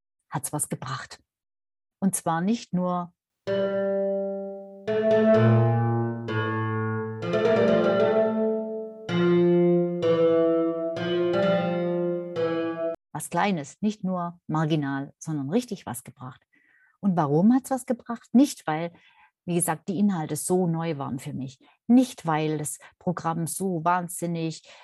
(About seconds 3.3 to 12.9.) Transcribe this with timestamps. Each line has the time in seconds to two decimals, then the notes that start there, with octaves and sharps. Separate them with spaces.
3.47 G3
4.88 A3
5.11 A3
5.34 A#2
6.28 A2
7.22 F3
7.33 A3
7.45 A#3
7.56 G3
7.68 F3
7.84 G3
8.00 A3
9.09 F3
10.02 E3
10.96 F3
11.33 G3
11.42 F3
12.36 E3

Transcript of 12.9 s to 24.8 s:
was Kleines, nicht nur marginal, sondern richtig was gebracht. Und warum hat es was gebracht? Nicht, weil, wie gesagt, die Inhalte so neu waren für mich. Nicht, weil das Programm so wahnsinnig